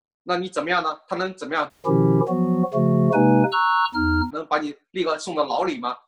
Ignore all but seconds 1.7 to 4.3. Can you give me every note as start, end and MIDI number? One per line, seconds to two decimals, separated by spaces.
1.86 2.20 47
1.86 2.20 51
1.86 2.20 53
1.86 2.20 61
1.86 2.20 64
1.86 2.20 67
2.28 2.63 53
2.28 2.63 54
2.28 2.63 59
2.28 2.63 66
2.74 3.09 49
2.74 3.09 53
2.74 3.09 57
2.74 3.09 66
3.14 3.43 48
3.14 3.43 56
3.14 3.43 58
3.14 3.43 63
3.14 3.43 71
3.14 3.43 80
3.52 3.85 82
3.52 3.85 85
3.52 3.85 88
3.52 3.85 90
3.94 4.21 40
3.94 4.21 63
3.94 4.21 89